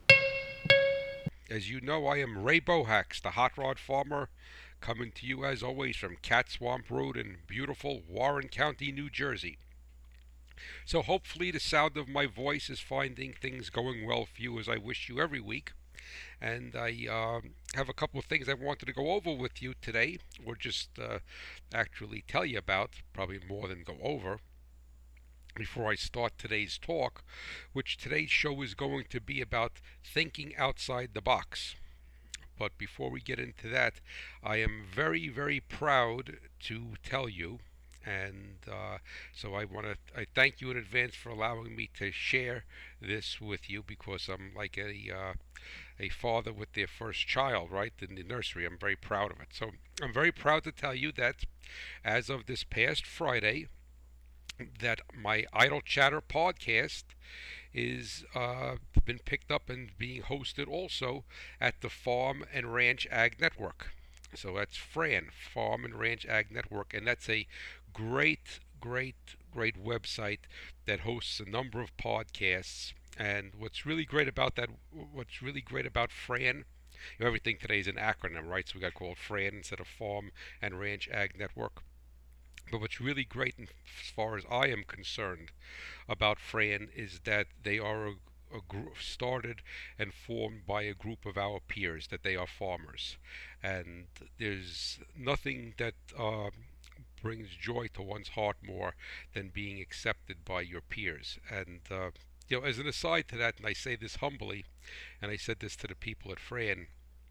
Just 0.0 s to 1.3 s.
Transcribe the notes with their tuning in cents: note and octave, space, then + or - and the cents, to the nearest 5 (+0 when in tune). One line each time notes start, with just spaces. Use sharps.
C#5 -40
C#5 -15